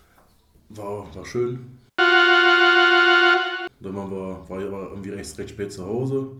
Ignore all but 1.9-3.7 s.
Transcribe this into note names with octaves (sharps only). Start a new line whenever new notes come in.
F4 F#4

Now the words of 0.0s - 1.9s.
War, war schön.